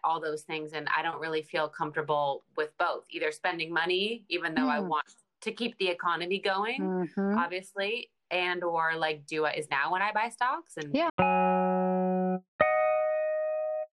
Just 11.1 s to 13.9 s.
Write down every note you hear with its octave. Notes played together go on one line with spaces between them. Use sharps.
F#3 G#5
D#5 F#5